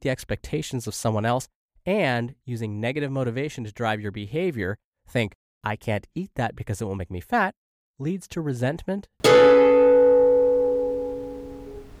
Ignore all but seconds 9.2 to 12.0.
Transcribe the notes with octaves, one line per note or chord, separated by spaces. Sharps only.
C#4 G#4 A4 B4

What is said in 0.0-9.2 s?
the expectations of someone else and using negative motivation to drive your behavior, think, I can't eat that because it will make me fat, leads to resentment